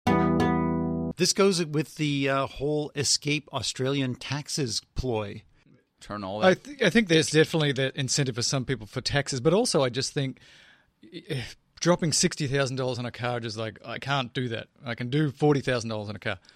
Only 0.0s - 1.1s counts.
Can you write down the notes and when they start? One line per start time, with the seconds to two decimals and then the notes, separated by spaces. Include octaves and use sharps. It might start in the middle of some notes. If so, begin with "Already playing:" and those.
0.07 E2 E3 G3 B3 E4
0.40 B3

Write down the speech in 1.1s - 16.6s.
this goes with the uh, whole escape Australian taxes ploy. Turn all I, that. th- I think there's definitely that incentive for some people for taxes, but also I just think eh, dropping sixty thousand dollars on a car just like I can't do that. I can do forty thousand dollars on a car,